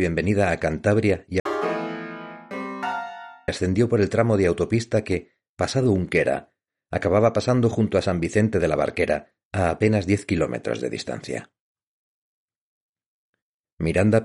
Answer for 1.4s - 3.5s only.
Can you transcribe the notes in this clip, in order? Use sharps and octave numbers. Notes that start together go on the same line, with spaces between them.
D#4 F4 G4 G#4 C#5 D5
E3 F3 A3 B3 D#5
G3 C4
F5 F#5 A5 A#5